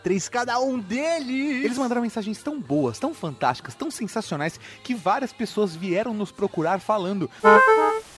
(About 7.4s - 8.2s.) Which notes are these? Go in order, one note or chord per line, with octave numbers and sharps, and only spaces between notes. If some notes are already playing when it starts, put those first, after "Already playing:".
G#3 A4
C5
A4
D#4 G#4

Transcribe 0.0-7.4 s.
3 cada um deles. Eles mandaram mensagens tão boas, tão fantásticas, tão sensacionais que várias pessoas vieram nos procurar falando: